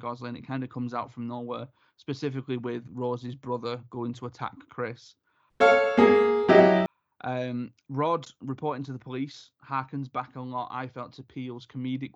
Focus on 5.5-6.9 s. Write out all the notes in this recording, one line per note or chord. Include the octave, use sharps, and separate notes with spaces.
A4 C#5 F5
A#3 G#4
F#3 E4 G4 D#5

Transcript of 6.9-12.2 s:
Um, Rod reporting to the police harkens back a lot, I felt, to Peele's comedic